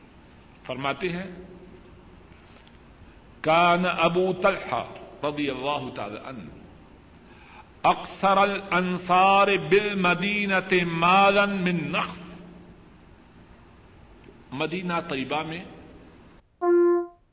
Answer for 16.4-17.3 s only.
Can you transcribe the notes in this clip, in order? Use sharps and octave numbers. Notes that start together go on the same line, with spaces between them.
F4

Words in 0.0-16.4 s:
فرماتے ہیں، کان ابو طلحہ رضی اللہ تعالی ان اکثر الانصار بالمدینہ مالن من نخل. مدینہ طیبہ میں